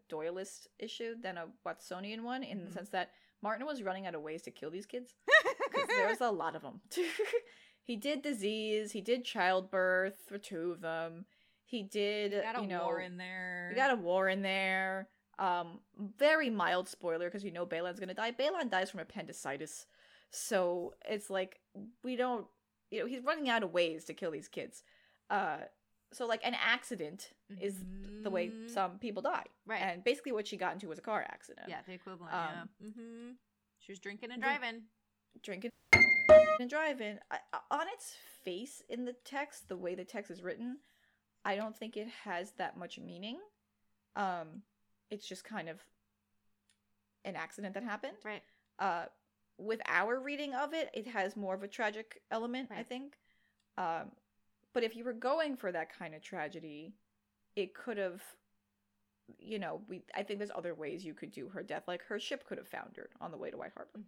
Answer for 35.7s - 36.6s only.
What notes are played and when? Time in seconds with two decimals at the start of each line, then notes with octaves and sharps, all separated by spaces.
35.93 C7
36.29 D#5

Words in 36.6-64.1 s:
and driving. I, on its face in the text, the way the text is written, I don't think it has that much meaning. Um, it's just kind of an accident that happened. Right. Uh, with our reading of it, it has more of a tragic element, right. I think. Um, but if you were going for that kind of tragedy, it could have you know, we I think there's other ways you could do her death. Like her ship could have foundered on the way to White Harbor.